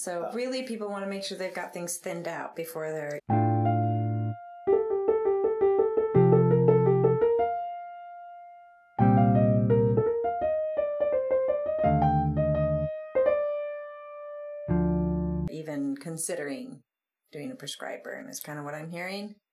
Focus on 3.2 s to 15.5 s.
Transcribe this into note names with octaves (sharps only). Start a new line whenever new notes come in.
A2 A3 D4 F4 G5
F5
G4
A4
G4
A4
G4
A4
G4
A4
A4
C3 F3 C4 G4
A4
A#4
A4
G4
A4
A#4
F5
C2 A#2 G3 C4 G5
F5
D#5
A#4
A4
A#4
F5
D#5
D5
D5
C5
C5
D5
D#5
D#5
D#2 D3 A3 F5
G5
D#5
D#5
C5
D5
D2 D3 F3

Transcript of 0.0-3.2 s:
So, uh, really, people want to make sure they've got things thinned out before they're